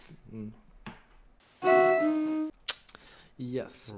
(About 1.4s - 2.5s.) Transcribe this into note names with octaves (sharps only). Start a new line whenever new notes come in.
F#4 E5
D#4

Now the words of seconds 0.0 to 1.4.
Mm.